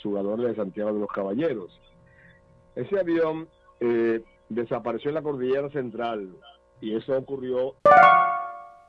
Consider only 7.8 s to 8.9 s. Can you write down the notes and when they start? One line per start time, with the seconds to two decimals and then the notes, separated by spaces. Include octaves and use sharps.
7.86 D5
7.91 F#5
7.97 F5
8.03 C#6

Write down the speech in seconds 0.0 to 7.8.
jugadores de Santiago de los Caballeros. Ese avión eh, desapareció en la cordillera central y eso ocurrió